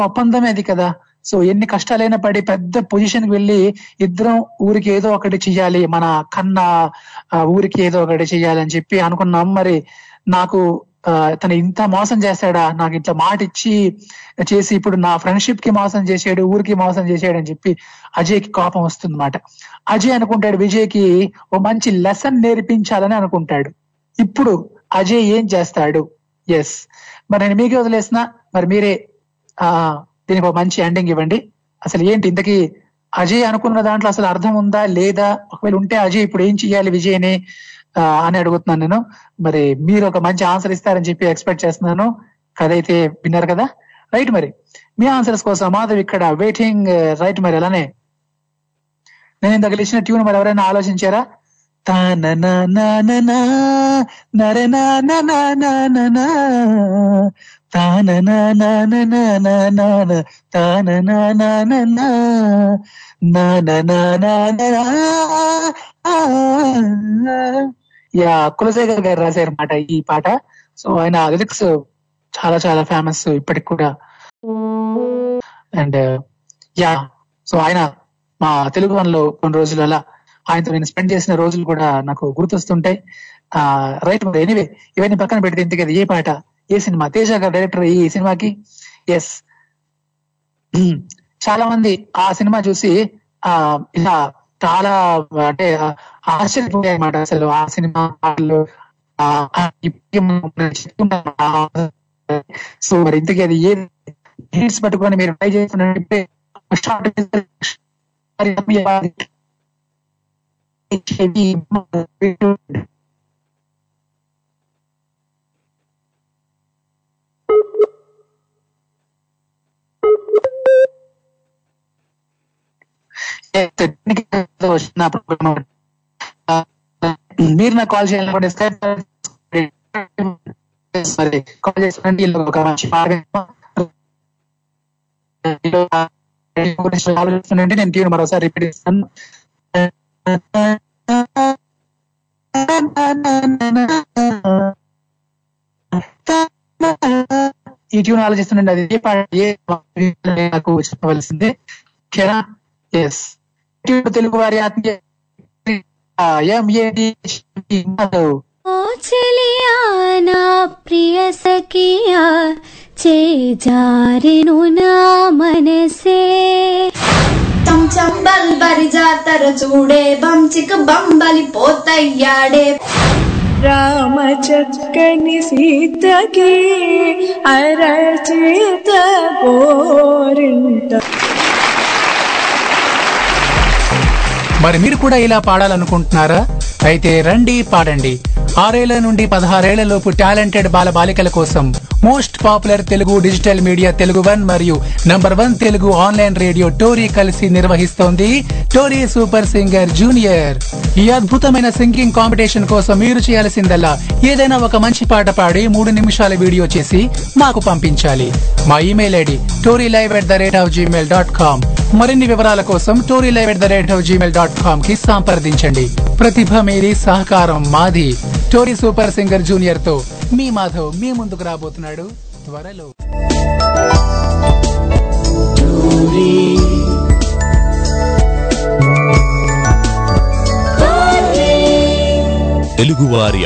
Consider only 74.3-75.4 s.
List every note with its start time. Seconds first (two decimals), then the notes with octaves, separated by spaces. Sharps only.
74.44 A3
74.96 B3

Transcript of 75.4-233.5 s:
అండ్ యా సో ఆయన మా తెలుగు వన్లో కొన్ని రోజులు అలా ఆయనతో నేను స్పెండ్ చేసిన రోజులు కూడా నాకు గుర్తొస్తుంటాయి. ఆ రైట్ మరి ఎనివే ఇవన్నీ పక్కన పెడితే ఇంతకేది ఏ పాట? ఏ సినిమా? తేజ గారు డైరెక్టర్ ఈ సినిమాకి? Yes hmm. చాలా మంది ఆ సినిమా చూసి ఆ ఇలా చాలా అంటే ఆశ్చర్యపోయాయి అన్నమాట అసలు ఆ సినిమా పాటలు సో మరి ఇంతకీ అది ఏ హీట్స్ పట్టుకొని మీరు ట్రై చేస్తున్నట్టు షార్ట్ వచ్చిన ప్రోగ్రామ్ మీరు నాకు కాల్ చేయాలనుకుంటే మరి కాల్ చేసినండి ఒక మంచి మార్గం. ఆలోచిస్తుంటే నేను ట్యూన్ మరోసారి రిపీట్ ఇస్తాను ఈ ట్యూన్ ఆలోచిస్తుండండి అది. ఏ పాట ఏ నాకు చెప్పవలసిందే. ఓకేనా ఎస్ తెలుగు వారి ఆత్మీయ సాయం చూడే బంచిక బంబలి పోతయ్యాడే. రామ చక్కని సీతకి అరచేత కోరింట. మరి మీరు కూడా ఇలా పాడాలనుకుంటున్నారా? అయితే రండి పాడండి. ఆరేళ్ళ నుండి పదహారేళ్ళలోపు టాలెంటెడ్ బాల బాలికల కోసం most popular Telugu digital media Telugu one మరియు number one Telugu online radio Tori కలిసి నిర్వహిస్తోంది టోరీ సూపర్ సింగర్ జూనియర్. ఈ అద్భుతమైన సింగింగ్ కాంపిటీషన్ కోసం మీరు చేయాల్సిందల్లా ఏదైనా ఒక మంచి పాట పాడి మూడు నిమిషాల వీడియో చేసి మాకు పంపించాలి. మా email ID Tori live at the rate of Gmail dot com. మరిన్ని వివరాల కోసం Tori live at the rate of Gmail dot కామ్కి సంప్రదించండి. ప్రతిభ మీది సహకారం మాది. టోరీ సూపర్ సింగర్ జూనియర్తో మీ మాధవ్ మీ ముందుకు రాబోతున్నాడు. త్వరలో. తెలుగువారి